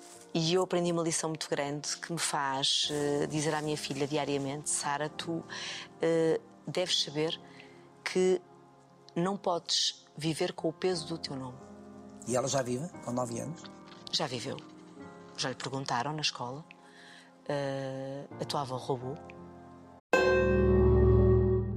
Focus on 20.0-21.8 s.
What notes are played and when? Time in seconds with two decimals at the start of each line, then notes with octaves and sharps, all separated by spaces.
20.13 C#2 A2 G3 F#4 C5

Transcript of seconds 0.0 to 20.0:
E eu aprendi uma lição muito grande que me faz eh, dizer à minha filha diariamente: Sara, tu eh, deves saber que não podes viver com o peso do teu nome. E ela já vive, com 9 anos. Já viveu. Já lhe perguntaram na escola: eh, A tua avó roubou?